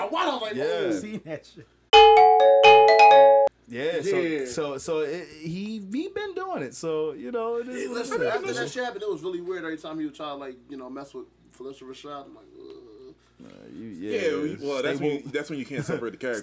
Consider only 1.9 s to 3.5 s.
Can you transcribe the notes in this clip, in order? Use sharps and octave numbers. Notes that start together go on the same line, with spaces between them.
A4 G#5
F#5
C#5
A4 G#5
E5
G#5
C#5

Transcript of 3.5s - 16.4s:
Yeah, so Yeah. so so it, he he been doing it. So you know, it is. what it Listen, is. after that shit happened, it was really weird. Every time he would try to like you know mess with Phylicia Rashad, I'm like, Ugh. You- yeah, we- well, that's stay when you, that's when you can't separate the characters.